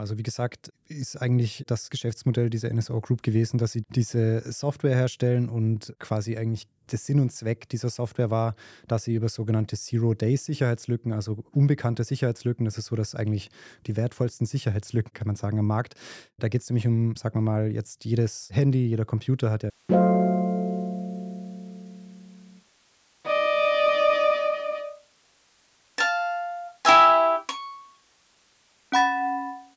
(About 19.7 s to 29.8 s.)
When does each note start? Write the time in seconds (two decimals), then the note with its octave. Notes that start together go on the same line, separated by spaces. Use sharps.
19.89 F#3 A3 F4 C5 D#5 F5
23.26 D5 D#5
25.98 F5 A5
26.85 E4 G4 E5 G#5
27.49 C#6
28.92 C#4 F#5 B5 A6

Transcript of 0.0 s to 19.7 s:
Also wie gesagt, ist eigentlich das Geschäftsmodell dieser NSO Group gewesen, dass sie diese Software herstellen und quasi eigentlich der Sinn und Zweck dieser Software war, dass sie über sogenannte Zero-Day-Sicherheitslücken, also unbekannte Sicherheitslücken, das ist so, dass eigentlich die wertvollsten Sicherheitslücken, kann man sagen, am Markt. Da geht es nämlich um, sagen wir mal, jetzt jedes Handy, jeder Computer hat ja